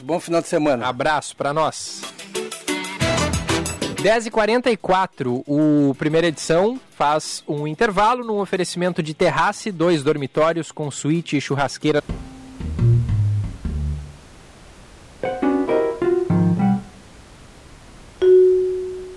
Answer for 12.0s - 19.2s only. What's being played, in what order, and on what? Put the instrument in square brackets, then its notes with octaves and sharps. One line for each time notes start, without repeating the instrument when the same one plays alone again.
[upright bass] C4
D#2
A#2
D#2
G#2
C#4
D2
[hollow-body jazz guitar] C5 F#5
B3 C#4 D4 F#4
E4 F#4 G4 A#4 C5 D#5
F4 F#4
G#2 D#3 F3
B1 G3 F#5
[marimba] F#4